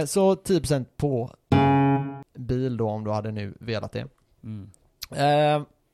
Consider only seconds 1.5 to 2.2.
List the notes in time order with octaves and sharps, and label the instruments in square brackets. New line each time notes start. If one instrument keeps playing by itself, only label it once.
[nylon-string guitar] C#3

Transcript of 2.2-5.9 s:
bil då om du hade nu velat det Mm. Eh,